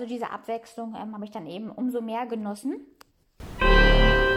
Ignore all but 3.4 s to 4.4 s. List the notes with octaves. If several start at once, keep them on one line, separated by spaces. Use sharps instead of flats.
D1 G4 C5 B5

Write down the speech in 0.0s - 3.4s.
diese Abwechslung ähm, habe ich dann eben umso mehr genossen.